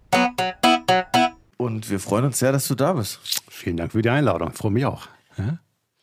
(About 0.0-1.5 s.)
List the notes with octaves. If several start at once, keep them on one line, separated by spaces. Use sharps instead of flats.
F#3 B3
F#3
B3 E4
F#3
B3 E4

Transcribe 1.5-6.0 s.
Und wir freuen uns sehr, dass du da bist. Vielen Dank für die Einladung. Ich freue mich auch. Ja?